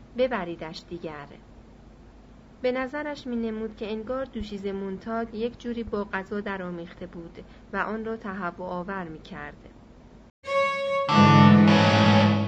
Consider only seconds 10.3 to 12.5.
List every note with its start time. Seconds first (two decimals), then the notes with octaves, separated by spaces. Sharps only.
10.46 C#5
11.09 G#2 D3 E3 A3
11.68 A2 C#4